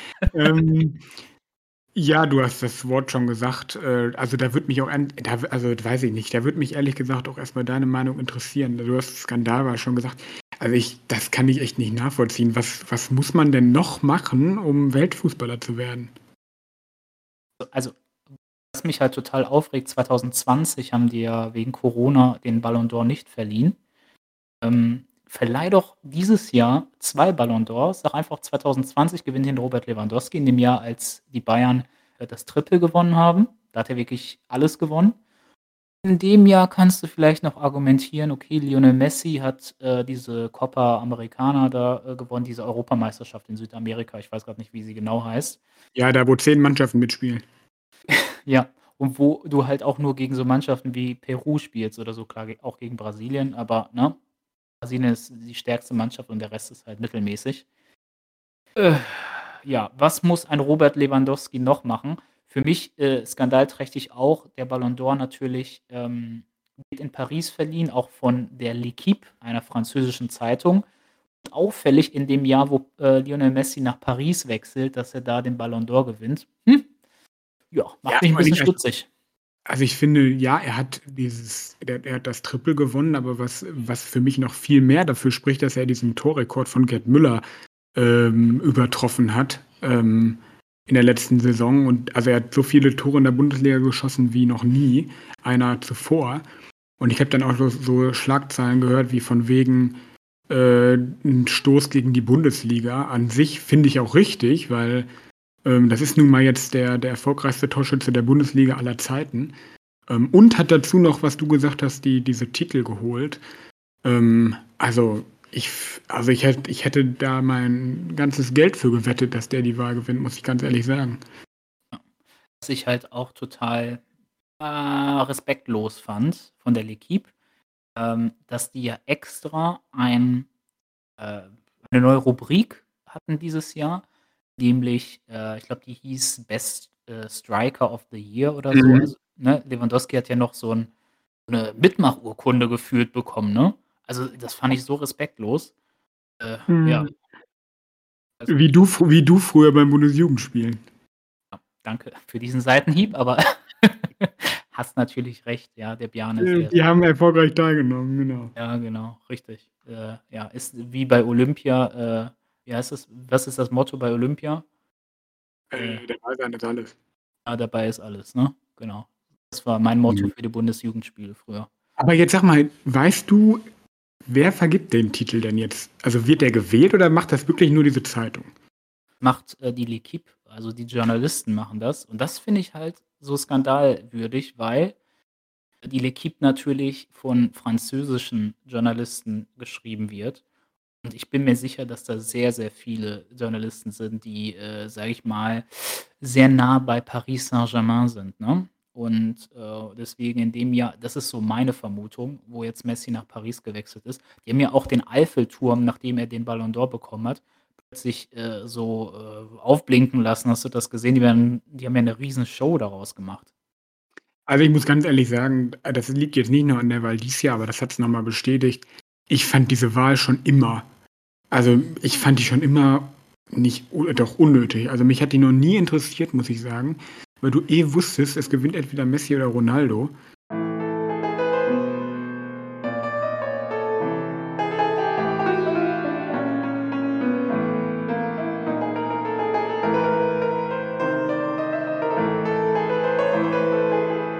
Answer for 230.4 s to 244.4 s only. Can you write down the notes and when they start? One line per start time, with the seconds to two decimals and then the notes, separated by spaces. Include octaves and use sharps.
230.50 A2 E3
230.80 A4
231.09 G#4
231.23 G#4
231.38 B4
231.53 C5
231.67 B2
232.84 A#2 D5
233.03 D5
233.22 D#5
233.42 C#5
233.71 A4
234.00 C3 E3
234.59 G#4
234.71 A4
234.79 G#4
234.98 G4
235.17 A2 E3 G4
235.39 G4
235.46 F#4
235.66 E4
235.75 F4
236.04 D4
236.30 D4
236.33 A#2 C#4
236.63 C#4
236.92 C#4
237.21 B3
237.50 A2 E3
238.08 A#3
238.38 E4
238.66 A#2 D#4
238.81 G#4
238.96 A#4
239.10 A#4
239.25 A4
239.39 G#4
239.54 G#4
239.69 A4
239.83 A2 E3 A#4
239.94 B4
240.04 A#4
240.42 A#4
240.71 C5
241.00 C3 D#3 C5
241.29 D5
241.58 D#5
241.73 E5
241.87 D#5
242.02 A#4
242.11 A4
242.16 A2 E3 A#4
242.45 A4
242.75 G#4
242.89 B4
243.04 C5
243.19 C#5
243.33 A2 E3 C5
243.44 C5
243.52 B4
243.72 A4
243.92 G#4
244.10 G#4